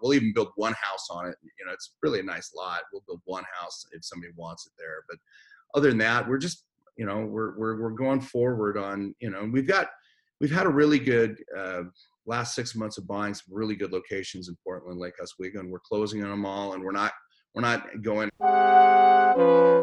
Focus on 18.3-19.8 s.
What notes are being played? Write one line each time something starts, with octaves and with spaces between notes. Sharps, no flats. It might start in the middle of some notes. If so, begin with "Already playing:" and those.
G#3 C4 G4 F#5
F3 C#4 B4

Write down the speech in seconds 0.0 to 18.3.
we'll even build one house on it you know it's really a nice lot we'll build one house if somebody wants it there but other than that we're just you know we're we're, we're going forward on you know we've got we've had a really good uh, last six months of buying some really good locations in portland lake oswego and we're closing on them all and we're not we're not going